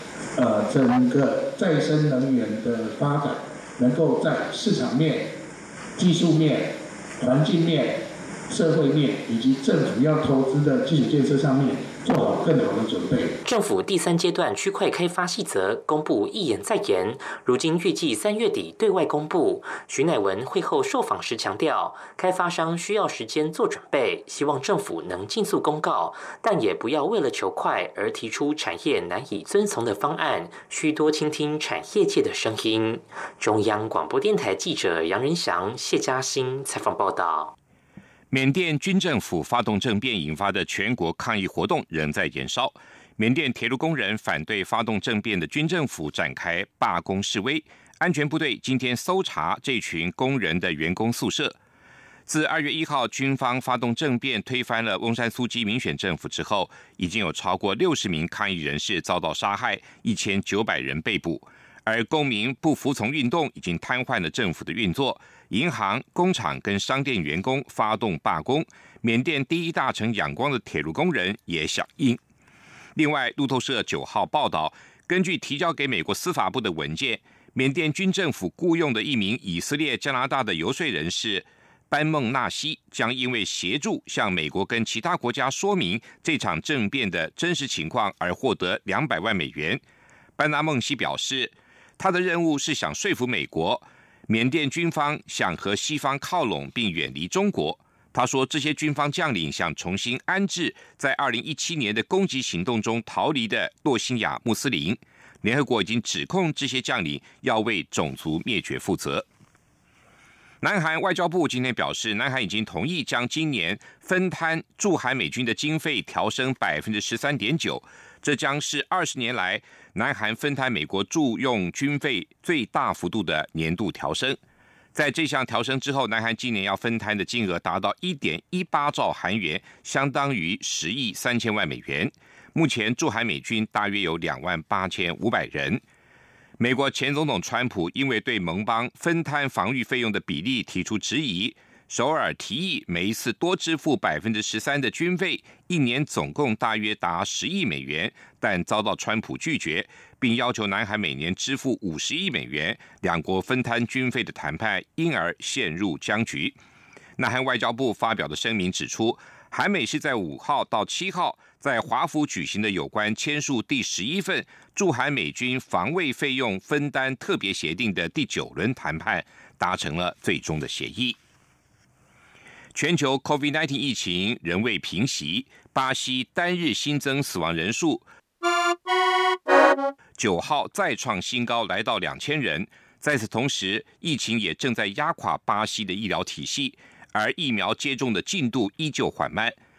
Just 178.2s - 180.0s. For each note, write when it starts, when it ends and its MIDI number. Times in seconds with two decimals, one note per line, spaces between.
178.44 178.72 65
178.44 178.72 86
178.44 178.72 89
178.88 179.33 66
178.88 179.33 83
178.88 179.33 85
179.48 179.72 61
179.48 179.72 63
179.48 179.72 66
179.48 179.72 71
179.48 179.72 73
179.48 179.72 75
179.76 179.89 61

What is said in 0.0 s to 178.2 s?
呃，整个再生能源的发展，能够在市场面、技术面、环境面、社会面以及政府要投资的基础建设上面。”做好更好的准备。政府第三阶段区块开发细则公布一言再言，如今预计三月底对外公布。徐乃文会后受访时强调，开发商需要时间做准备，希望政府能尽速公告，但也不要为了求快而提出产业难以遵从的方案，需多倾听产业界的声音。中央广播电台记者杨仁祥、谢嘉欣采访报道。缅甸军政府发动政变引发的全国抗议活动仍在延烧。缅甸铁路工人反对发动政变的军政府展开罢工示威，安全部队今天搜查这群工人的员工宿舍。自二月一号军方发动政变推翻了翁山苏基民选政府之后，已经有超过六十名抗议人士遭到杀害，一千九百人被捕。而公民不服从运动已经瘫痪了政府的运作，银行、工厂跟商店员工发动罢工，缅甸第一大城仰光的铁路工人也响应。另外，路透社九号报道，根据提交给美国司法部的文件，缅甸军政府雇佣的一名以色列、加拿大的游说人士班孟纳西，将因为协助向美国跟其他国家说明这场政变的真实情况而获得两百万美元。班纳孟西表示。他的任务是想说服美国，缅甸军方想和西方靠拢并远离中国。他说，这些军方将领想重新安置在二零一七年的攻击行动中逃离的洛辛亚穆斯林。联合国已经指控这些将领要为种族灭绝负责。南韩外交部今天表示，南韩已经同意将今年分摊驻韩美军的经费调升百分之十三点九。这将是二十年来南韩分摊美国驻用军费最大幅度的年度调升。在这项调升之后，南韩今年要分摊的金额达到一点一八兆韩元，相当于十亿三千万美元。目前驻韩美军大约有两万八千五百人。美国前总统川普因为对盟邦分摊防御费用的比例提出质疑。首尔提议每一次多支付百分之十三的军费，一年总共大约达十亿美元，但遭到川普拒绝，并要求南韩每年支付五十亿美元，两国分摊军费的谈判因而陷入僵局。南韩外交部发表的声明指出，韩美是在五号到七号在华府举行的有关签署第十一份驻韩美军防卫费用分担特别协定的第九轮谈判，达成了最终的协议。全球 COVID-19 疫情仍未平息，巴西单日新增死亡人数